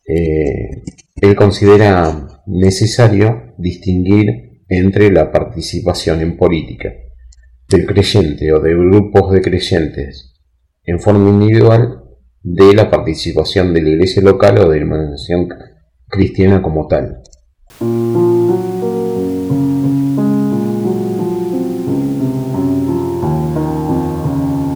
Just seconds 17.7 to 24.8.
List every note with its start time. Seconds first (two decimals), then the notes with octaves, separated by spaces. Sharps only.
17.81 A#2
18.15 F3
18.48 F#3
18.82 A#3
19.16 F#2
19.50 C#3
19.84 C#3
20.17 G#3
20.51 A#2
20.84 F#3
21.19 F3
21.53 C4
21.87 C#2
22.20 C3
22.54 F#2
22.88 F3
23.22 D#2
23.56 D#3
23.89 F2
24.24 C#3